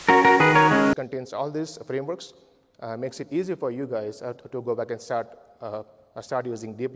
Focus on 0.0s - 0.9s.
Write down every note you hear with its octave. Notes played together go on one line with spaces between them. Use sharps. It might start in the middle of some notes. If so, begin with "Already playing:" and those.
C#4 F#4 A#4
F#4 A#4
D#3 G#4 B4
A#4 C#5
G#3 C#4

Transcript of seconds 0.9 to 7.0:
contains all these frameworks, makes it easy for you guys to, go back and start, start using deep